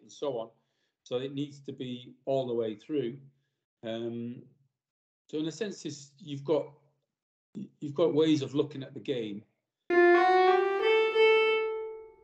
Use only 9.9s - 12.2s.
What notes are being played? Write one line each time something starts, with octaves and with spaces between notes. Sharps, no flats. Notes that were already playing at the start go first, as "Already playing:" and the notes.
Already playing: F4
F#4
G4
A4
A4